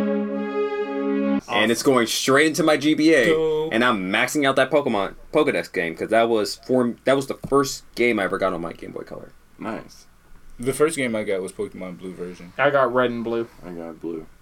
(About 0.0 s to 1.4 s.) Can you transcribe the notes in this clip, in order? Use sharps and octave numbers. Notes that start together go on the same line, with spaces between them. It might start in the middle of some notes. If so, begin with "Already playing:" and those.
Already playing: G#3 C#4
G#4
G#3 C#4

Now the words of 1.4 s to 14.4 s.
and it's going straight into my GBA, Dope. and I'm maxing out that Pokemon Pokedex game because that was for that was the first game I ever got on my Game Boy Color. Nice. The first game I got was Pokemon Blue version, I got red and blue. I got blue.